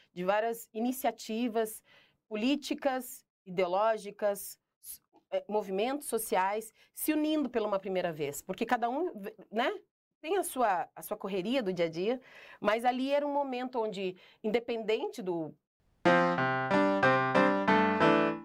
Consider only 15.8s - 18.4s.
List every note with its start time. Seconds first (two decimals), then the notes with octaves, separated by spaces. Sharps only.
16.05 F3 C4
16.38 C3
16.71 G3 D4
17.03 C3 C4 C5
17.35 G3 C4 D4 C5
17.68 G2 A3 A4
18.00 E3 A3 D4